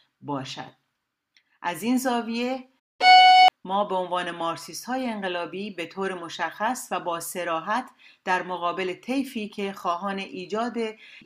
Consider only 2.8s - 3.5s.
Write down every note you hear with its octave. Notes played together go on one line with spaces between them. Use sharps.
F#5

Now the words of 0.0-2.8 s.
باشد. از این زاویه